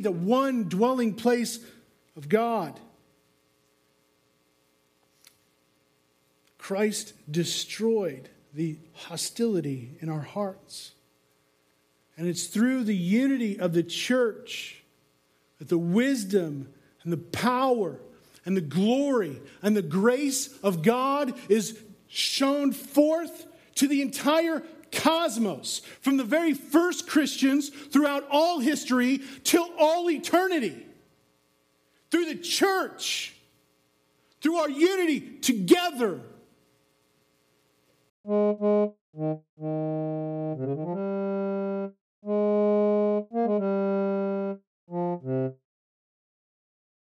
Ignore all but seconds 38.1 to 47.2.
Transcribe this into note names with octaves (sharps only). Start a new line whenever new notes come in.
G#3
G#3
D#3
D#3
C3
C#3
D#3
F3
G3
G#3
A#3
G#3
G3
F3
C3